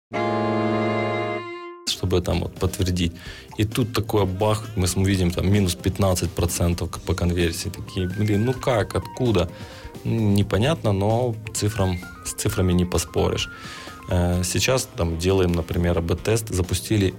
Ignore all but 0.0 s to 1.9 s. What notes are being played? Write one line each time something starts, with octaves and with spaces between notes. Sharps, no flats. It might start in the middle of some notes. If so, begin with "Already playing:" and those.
A2 G#3 A#3 F4 G#4